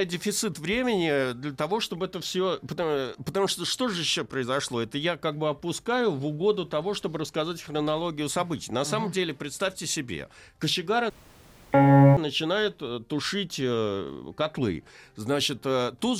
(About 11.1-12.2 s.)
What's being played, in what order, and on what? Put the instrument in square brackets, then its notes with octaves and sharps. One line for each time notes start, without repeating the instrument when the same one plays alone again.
[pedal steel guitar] C#3 [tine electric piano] C#4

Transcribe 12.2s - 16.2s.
начинают э, тушить котлы. Значит, э, тут